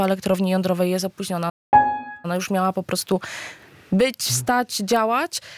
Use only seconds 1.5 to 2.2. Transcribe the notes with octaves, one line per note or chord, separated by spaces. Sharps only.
G#5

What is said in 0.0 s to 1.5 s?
elektrowni jądrowej jest opóźniona,